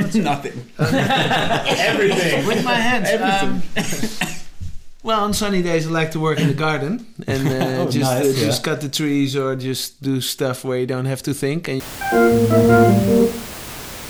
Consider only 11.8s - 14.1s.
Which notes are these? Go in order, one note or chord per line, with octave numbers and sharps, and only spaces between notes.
G5
A#3 F4 F5
A2
A#3 E4 E5
A2 F4 F5
G3
A#3